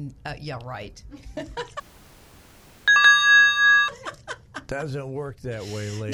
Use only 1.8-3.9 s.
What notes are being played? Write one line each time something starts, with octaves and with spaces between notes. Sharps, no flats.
G#6
D6
G#6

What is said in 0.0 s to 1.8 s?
uh, "Yeah, right."